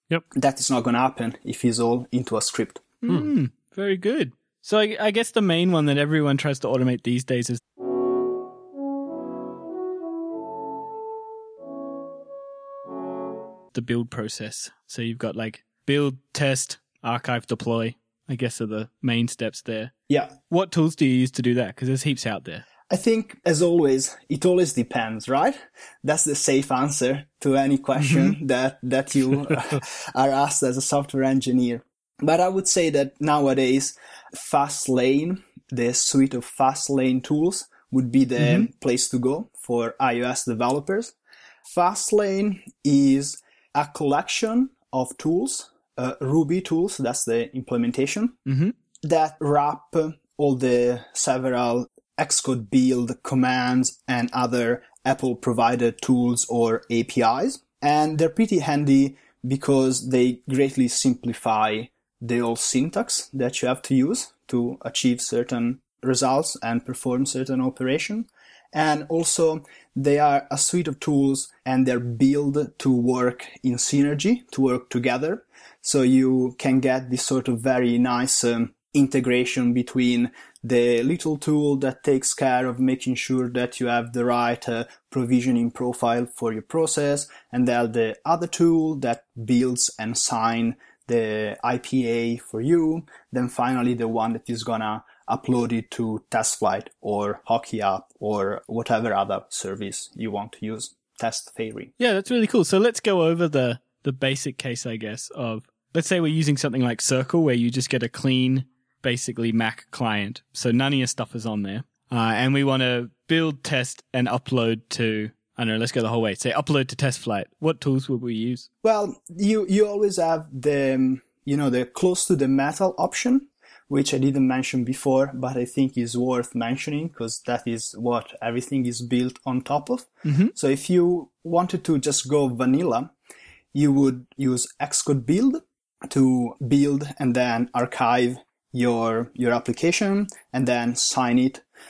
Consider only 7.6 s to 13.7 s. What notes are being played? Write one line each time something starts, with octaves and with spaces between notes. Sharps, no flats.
E2 B2 A3 C#4 F#4
C#4
F#2 C#3 F#3 B3 E4
F#4
E4
F#2 C#3 A3 C#4 A4
E2 E3 C#4 C#5
C#5
C#3 F#3 A3 C#4